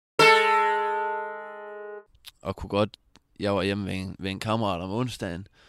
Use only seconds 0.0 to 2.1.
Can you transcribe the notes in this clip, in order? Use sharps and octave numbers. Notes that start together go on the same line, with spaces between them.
G#3 A4